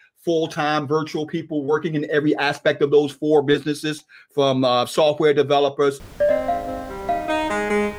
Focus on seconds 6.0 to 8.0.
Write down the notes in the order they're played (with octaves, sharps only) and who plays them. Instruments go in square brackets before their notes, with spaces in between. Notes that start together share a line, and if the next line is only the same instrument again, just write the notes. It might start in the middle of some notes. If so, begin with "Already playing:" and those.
[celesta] D5
[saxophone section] C4 [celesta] D#5
[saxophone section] G#2 [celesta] F5
[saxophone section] C4
G3
[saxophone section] D#4 [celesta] F5
[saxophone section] D#4
G#3
G#3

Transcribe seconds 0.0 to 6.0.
full-time virtual people working in every aspect of those four businesses from uh, software developers